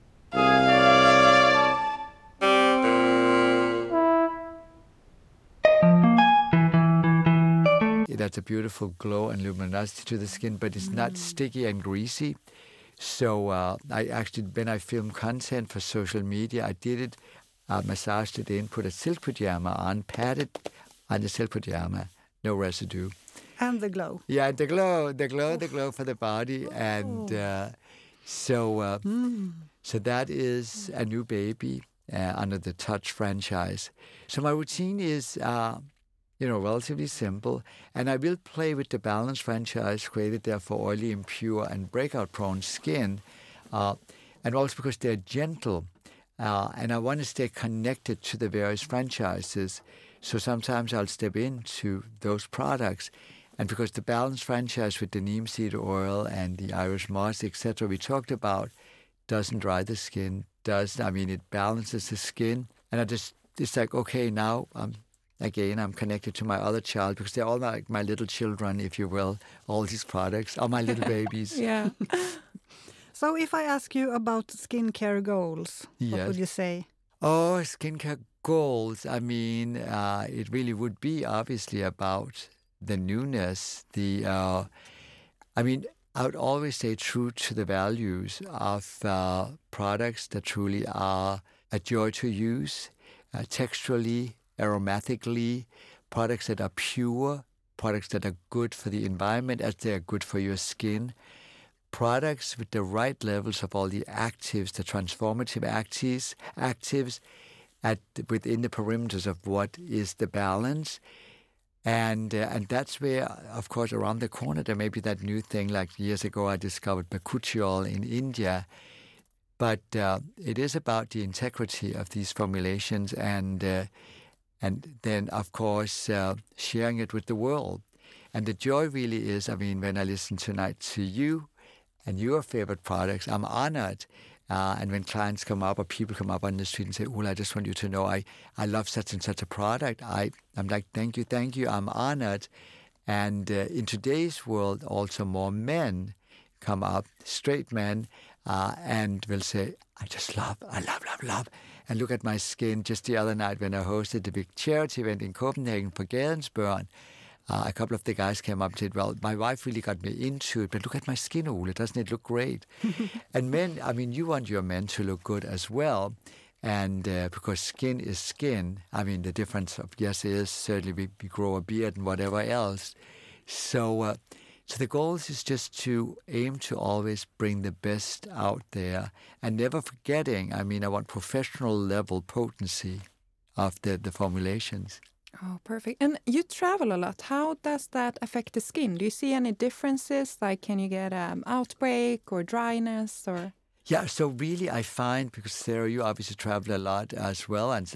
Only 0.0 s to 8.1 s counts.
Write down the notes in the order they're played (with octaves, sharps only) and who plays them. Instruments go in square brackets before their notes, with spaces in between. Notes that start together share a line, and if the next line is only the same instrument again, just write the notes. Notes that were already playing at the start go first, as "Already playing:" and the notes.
[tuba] C2 [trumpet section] G#4 [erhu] F5
[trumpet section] C#5 D5
[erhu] A5
[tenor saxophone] G3 [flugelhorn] C4
[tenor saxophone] A#2
[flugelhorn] E4
[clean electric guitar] D#5
F3
A#3
G#5
E3
E3
E3
E3
D5
A3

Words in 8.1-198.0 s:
It adds a beautiful glow and luminosity to the skin, but it's not sticky and greasy. So uh, I actually, when I film content for social media, I did it, uh, massaged it in, put a silk pajama on, patted on the silk pajama, no residue. And the glow. Yeah, the glow, the glow, the glow for the body, and uh, so uh, so that is a new baby uh, under the Touch franchise. So my routine is, uh, you know, relatively simple, and I will play with the Balance franchise created there for oily, impure, and breakout-prone skin, uh, and also because they're gentle. Uh, and I want to stay connected to the various franchises. So sometimes I'll step into those products. And because the Balance franchise with the neem seed oil and the Irish moss, etc., we talked about, doesn't dry the skin, does, I mean, it balances the skin. And I just, it's like, okay, now I'm, again, I'm connected to my other child because they're all like my little children, if you will, all these products are my little babies. Yeah. So if I ask you about skincare goals, what Yes. would you say? Oh, skincare goals. I mean, uh, it really would be obviously about the newness. The, uh, I mean, I would always stay true to the values of uh, products that truly are a joy to use, uh, texturally, aromatically, products that are pure, products that are good for the environment as they are good for your skin products with the right levels of all the actives, the transformative actives, actives at within the perimeters of what is the balance. And uh, and that's where, of course, around the corner there may be that new thing. Like years ago, I discovered bakuchiol in India, but uh, it is about the integrity of these formulations and uh, and then of course uh, sharing it with the world. And the joy really is, I mean, when I listen tonight to you and your favorite products, I'm honored. Uh, and when clients come up or people come up on the street and say, "Well, I just want you to know I, I love such and such a product," I I'm like, "Thank you, thank you." I'm honored. And uh, in today's world, also more men come up, straight men, uh, and will say, I just love, I love, love, love. And look at my skin. Just the other night when I hosted the big charity event in Copenhagen for Gadensburn, uh, a couple of the guys came up and said, Well, my wife really got me into it, but look at my skin, Ole. Doesn't it look great? and men, I mean, you want your men to look good as well. And uh, because skin is skin, I mean, the difference of, yes, is certainly we, we grow a beard and whatever else. So, uh, so the goal is just to aim to always bring the best out there and never forgetting, I mean, I want professional level potency of the, the formulations. Oh, perfect. And you travel a lot. How does that affect the skin? Do you see any differences? Like, can you get an um, outbreak or dryness or? Yeah, so really, I find because Sarah, you obviously travel a lot as well, and